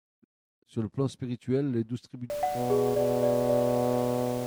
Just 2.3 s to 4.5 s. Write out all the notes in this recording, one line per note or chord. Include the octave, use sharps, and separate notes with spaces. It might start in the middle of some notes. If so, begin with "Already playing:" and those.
Already playing: D5
F#5
B2
G#4
B2 D5
D5
D5
F#5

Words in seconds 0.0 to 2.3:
sur le plan spirituel les douze tribus